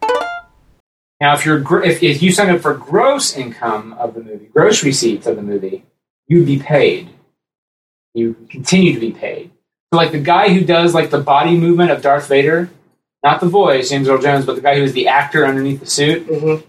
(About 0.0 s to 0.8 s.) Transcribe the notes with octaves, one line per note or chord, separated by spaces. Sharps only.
A4
B4
D5
F5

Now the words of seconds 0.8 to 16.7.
Now, if you're if, if you sign up for gross income of the movie, gross receipts of the movie, you'd be paid. You continue to be paid. So, like the guy who does like the body movement of Darth Vader, not the voice, James Earl Jones, but the guy who was the actor underneath the suit, Mhm.